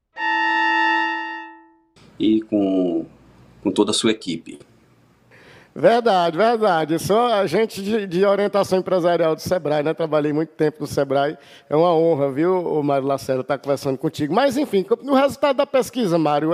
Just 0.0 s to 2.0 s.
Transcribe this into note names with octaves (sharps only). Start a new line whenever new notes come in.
E4 A5 A#5